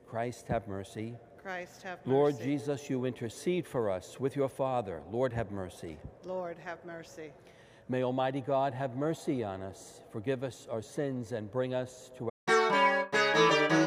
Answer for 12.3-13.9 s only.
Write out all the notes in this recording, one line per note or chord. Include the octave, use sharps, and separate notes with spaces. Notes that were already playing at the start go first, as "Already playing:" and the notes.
A3 F#4
G3 C#4
C#3 G#3 G#4
E3 A3 D#4
D3 G4 D5
D#3 F#3